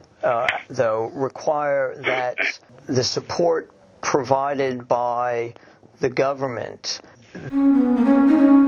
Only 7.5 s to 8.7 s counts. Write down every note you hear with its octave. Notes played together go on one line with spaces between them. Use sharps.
C#4
B3
A#3
C#4
D#4
C#4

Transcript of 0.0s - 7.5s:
uh, though, require that the support provided by the government